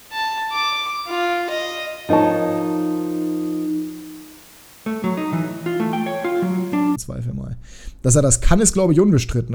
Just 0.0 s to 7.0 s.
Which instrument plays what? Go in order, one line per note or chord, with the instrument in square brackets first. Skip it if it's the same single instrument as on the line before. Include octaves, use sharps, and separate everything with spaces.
[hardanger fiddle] A5
D6
F4
D#5
[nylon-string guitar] F3 D#4 A#4 C#5 A5
[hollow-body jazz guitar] A3
F#3
D#4
E3
F4
A3
G5
C#5
F4
F#3
D4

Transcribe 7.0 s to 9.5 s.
Zweifel mal. Dass er das kann, ist, glaube ich, unbestritten.